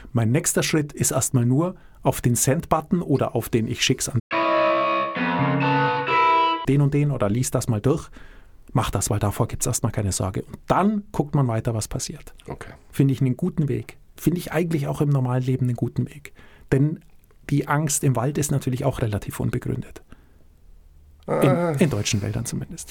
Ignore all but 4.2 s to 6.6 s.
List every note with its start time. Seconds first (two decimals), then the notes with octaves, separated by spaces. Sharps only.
4.33 E4 C#5 D#5
5.17 F2 B3
5.39 C#3 A#3
5.63 B4 A5
6.08 E4 G4 A#4 B4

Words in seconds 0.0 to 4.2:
mein nächster Schritt ist erstmal nur auf den Send-Button oder auf den ich schick's an